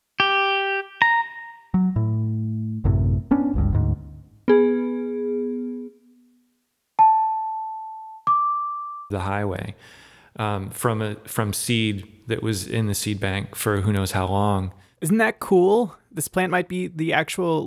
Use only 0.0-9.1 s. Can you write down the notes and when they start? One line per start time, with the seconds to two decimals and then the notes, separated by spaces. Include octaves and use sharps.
0.20 G4
1.02 A#5
1.74 F#3
1.96 A2
2.84 A1 F#2 A2 C3
3.31 B3 C#4 D4
3.54 G1 C#2 G2
3.72 D2 G#2
4.48 B3 G#4
6.99 A5
8.27 D6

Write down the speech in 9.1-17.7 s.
the highway, um, from a from seed that was in the seed bank for who knows how long. Isn't that cool? This plant might be the actual